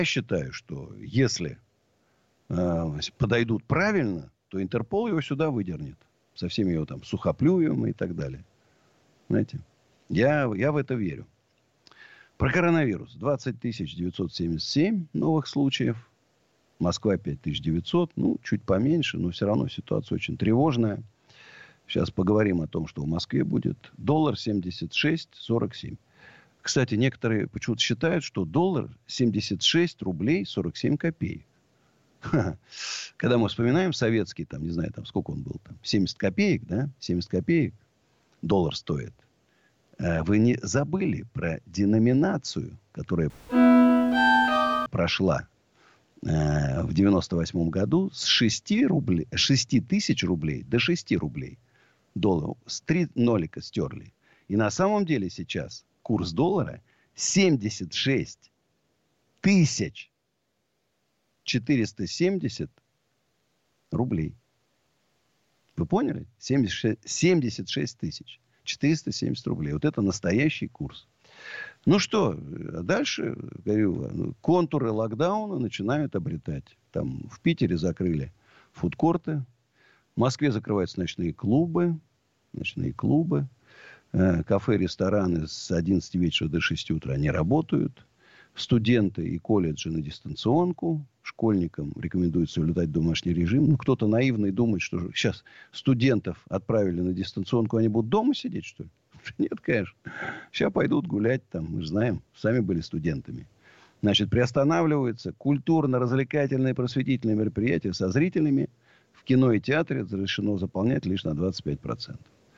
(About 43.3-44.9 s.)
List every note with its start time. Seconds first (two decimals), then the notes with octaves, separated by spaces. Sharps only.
43.50 B3 E4
44.13 G5 A5
44.50 D#5 D6